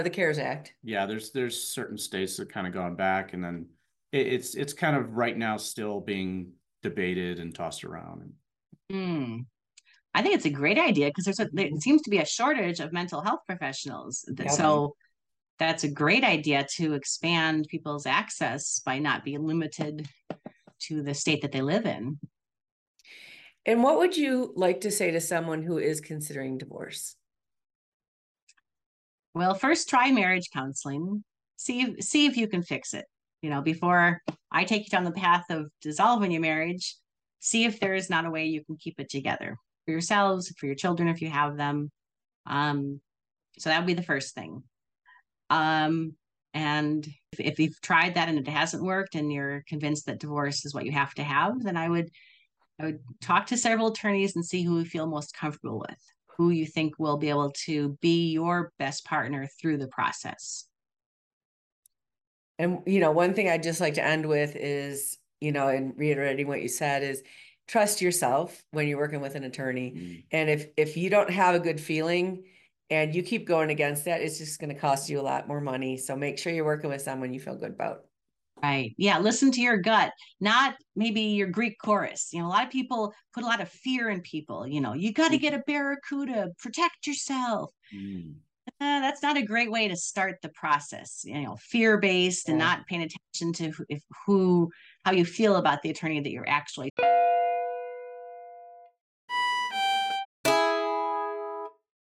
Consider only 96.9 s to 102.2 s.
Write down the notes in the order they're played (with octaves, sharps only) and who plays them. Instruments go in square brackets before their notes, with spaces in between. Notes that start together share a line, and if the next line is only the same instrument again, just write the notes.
[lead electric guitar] B4 F5
[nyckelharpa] B5
G5
[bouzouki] E4 G#4